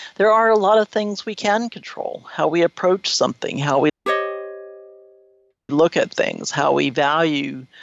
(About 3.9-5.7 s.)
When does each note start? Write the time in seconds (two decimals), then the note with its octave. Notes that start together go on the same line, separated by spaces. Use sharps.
4.06 G4 C5 C#5 D#5